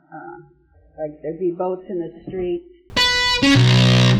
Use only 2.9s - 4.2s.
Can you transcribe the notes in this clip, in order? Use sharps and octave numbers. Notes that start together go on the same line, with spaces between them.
B4
C#4
B1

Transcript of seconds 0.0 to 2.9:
Uh, like there'd be boats in the street,